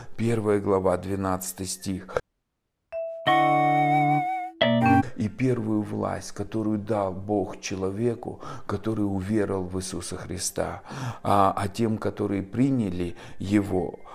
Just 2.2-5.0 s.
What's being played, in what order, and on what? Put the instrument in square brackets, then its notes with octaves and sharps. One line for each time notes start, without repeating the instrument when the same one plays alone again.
[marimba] E5
[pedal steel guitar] D3 D#5 C#6 [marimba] E4 [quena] F#5
[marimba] B2 A#3 [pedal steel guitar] D5 E5
[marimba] G2 C#4 [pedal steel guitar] D4 A#4 [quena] G5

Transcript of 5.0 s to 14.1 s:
И первую власть, которую дал Бог человеку, который уверовал в Иисуса Христа, а, а тем, которые приняли Его,